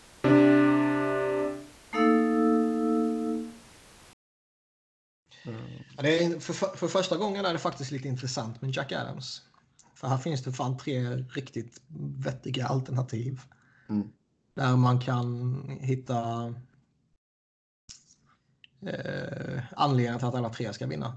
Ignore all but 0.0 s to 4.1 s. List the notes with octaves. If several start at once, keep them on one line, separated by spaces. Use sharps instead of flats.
C3 D4
A3 A#3 D#4 A4 F5 E6